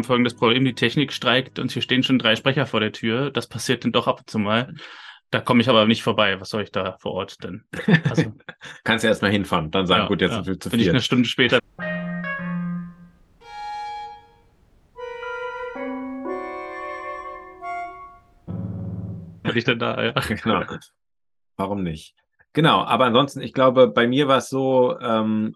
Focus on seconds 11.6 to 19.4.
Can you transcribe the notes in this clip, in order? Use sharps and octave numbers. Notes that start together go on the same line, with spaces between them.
F3 D#5
C#5
F3
A#4 G#5
A#4 B4 B5
F6
C4 C#5 C#7
E4 F#4 C5 D5 C#6
F5 C#6
F#2 A2 E3 F#3